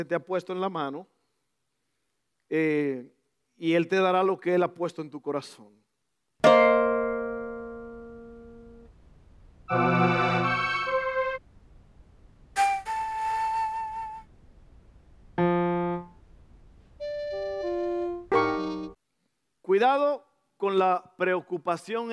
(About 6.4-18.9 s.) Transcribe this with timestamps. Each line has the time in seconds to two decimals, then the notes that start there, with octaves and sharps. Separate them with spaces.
6.44 A#3 C5 D#5
9.68 B2 F3 F#5 D6 E6
10.42 C#6 E6 G6 C#7
10.86 C5
12.57 G5
12.87 A5
15.38 F3
17.00 D5
17.32 G4
17.63 F4
18.32 A2 D#4 G4 A#4 C#6
18.54 F#3